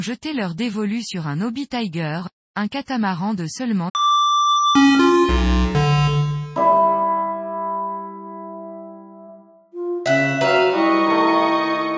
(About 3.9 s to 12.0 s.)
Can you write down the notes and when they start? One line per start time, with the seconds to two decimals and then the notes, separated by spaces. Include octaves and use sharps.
3.95 D6
4.75 C#4
4.99 F4
5.29 B1
5.75 D3
6.56 G3 E4
9.73 F4
10.06 C#3 E5 F#5
10.41 F#3 F#4 B4 E5 F5
10.73 G3 E4 D#5 C#6
11.06 D#3 A3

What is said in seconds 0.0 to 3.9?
jeté leur dévolu sur un Obi Tiger, un catamaran de seulement